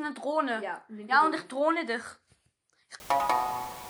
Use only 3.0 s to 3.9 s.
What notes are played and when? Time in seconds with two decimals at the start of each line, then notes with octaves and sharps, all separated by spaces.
3.10 C#3
3.20 G#3
3.29 B2